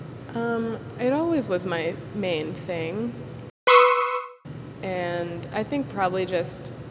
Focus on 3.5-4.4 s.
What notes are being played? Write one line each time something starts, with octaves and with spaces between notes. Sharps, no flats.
B4 C6 C#6 D#6 E6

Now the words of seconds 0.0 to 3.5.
Um, it always was my main thing,